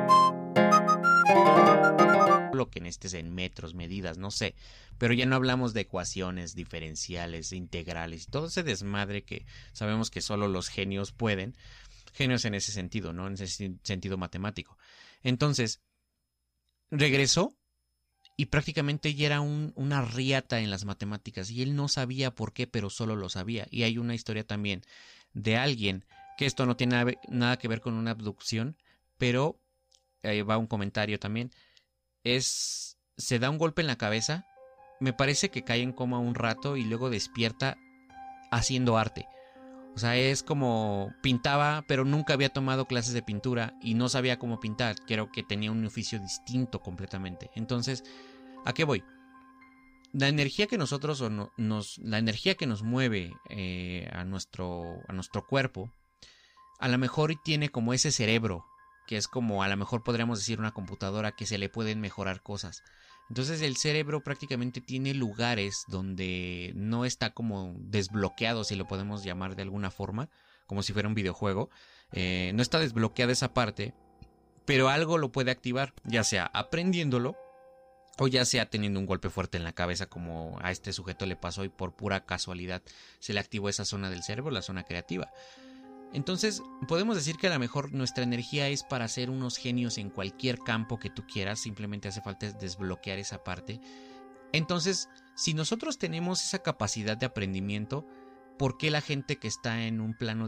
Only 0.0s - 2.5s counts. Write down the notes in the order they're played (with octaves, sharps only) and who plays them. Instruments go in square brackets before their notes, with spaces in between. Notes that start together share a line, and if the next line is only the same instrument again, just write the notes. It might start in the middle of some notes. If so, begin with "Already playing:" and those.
Already playing: [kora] C3 F3 G#3
[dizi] C6
[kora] F3 G#3
[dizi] D#6
D#6
F6
[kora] G3 [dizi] G#5
[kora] F3 [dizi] B5
[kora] D#3 G3 [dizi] C6
[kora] F3 G#3 [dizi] D6
[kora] D#3 G3 [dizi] D#6
[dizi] F6
[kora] F3 G#3 [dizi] D#6
[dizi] F6
[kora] G3
[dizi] D#6
[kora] F3 [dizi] D6